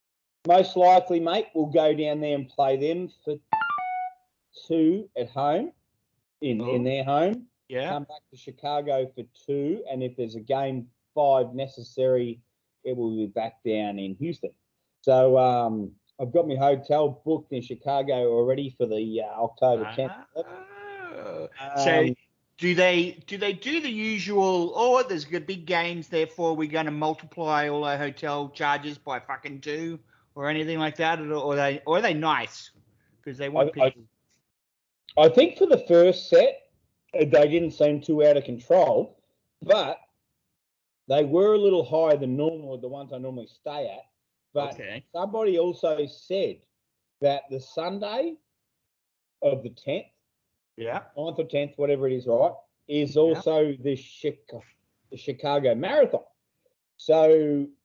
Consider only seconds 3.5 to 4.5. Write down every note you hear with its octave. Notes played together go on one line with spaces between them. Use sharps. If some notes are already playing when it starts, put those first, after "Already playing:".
A5
F6
D6
F#5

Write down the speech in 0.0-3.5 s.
most likely, mate, we'll go down there and play them for